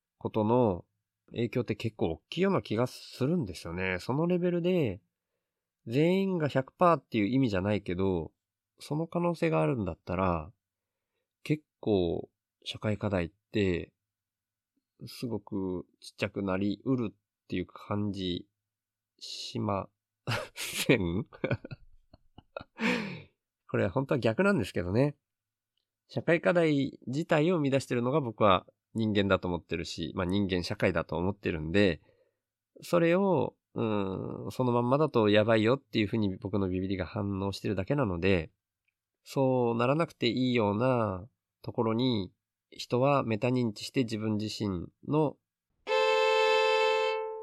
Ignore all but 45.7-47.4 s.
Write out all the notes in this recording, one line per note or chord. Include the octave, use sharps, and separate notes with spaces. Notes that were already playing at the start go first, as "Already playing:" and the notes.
A4 C5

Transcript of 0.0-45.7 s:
ことの影響って結構大きいような気がするんですよね。そのレベルで、全員が100%っていう意味じゃないけど、その可能性があるんだったら、結構社会課題って、すごくちっちゃくなりうるっていう感じしません？これは本当は逆なんですけどね。社会課題自体を生み出してるのが僕は人間だと思ってるし、まあ人間社会だと思ってるんで、それを、うん、そのまんまだとやばいよっていうふうに僕のビビリが反応してるだけなので、そうならなくていいようなところに人はメタ認知して自分自身の